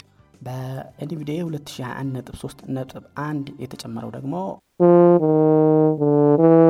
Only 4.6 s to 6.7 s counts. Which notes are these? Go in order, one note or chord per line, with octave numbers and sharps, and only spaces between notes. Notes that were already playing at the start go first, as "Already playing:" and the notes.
F3
D#3
D3
E3